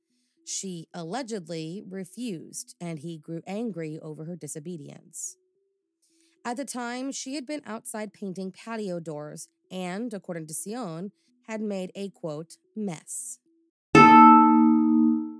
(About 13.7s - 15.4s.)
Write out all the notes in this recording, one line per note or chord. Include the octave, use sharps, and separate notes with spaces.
A#3 D#4 A4